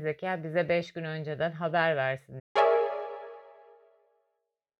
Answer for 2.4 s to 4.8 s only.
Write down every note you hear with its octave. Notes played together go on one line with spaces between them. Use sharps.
G#4 A#4 C#5 D5 E5 G#5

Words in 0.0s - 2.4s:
zeka bize 5 gün önceden haber versin